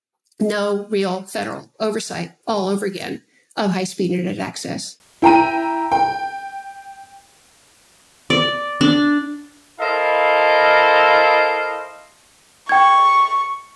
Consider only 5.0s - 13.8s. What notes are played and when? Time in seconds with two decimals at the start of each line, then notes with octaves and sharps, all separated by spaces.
5.22 E4 G5 A#5 D#7
5.92 G5
8.30 D5
8.81 D4
9.80 E4 A4 A#4 C5 D#5 F5
12.69 G5 C#6 G#6